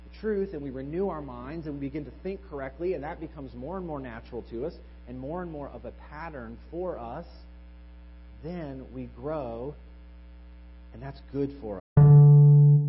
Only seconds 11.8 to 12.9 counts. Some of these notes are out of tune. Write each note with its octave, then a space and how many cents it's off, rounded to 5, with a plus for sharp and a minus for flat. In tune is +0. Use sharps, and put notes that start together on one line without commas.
D3 -20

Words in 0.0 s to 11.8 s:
truth and we renew our minds and we begin to think correctly, and that becomes more and more natural to us and more and more of a pattern for us, then we grow, and that's good for